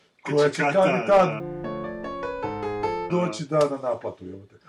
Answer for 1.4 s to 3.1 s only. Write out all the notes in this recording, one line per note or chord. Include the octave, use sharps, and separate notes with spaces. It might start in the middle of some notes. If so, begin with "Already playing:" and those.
Already playing: D3 F3
A3 C#5
D5
C#4 C#5
B4
G#2 A4
G#4
F3 A4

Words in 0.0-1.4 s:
koja će kad i tad da, da.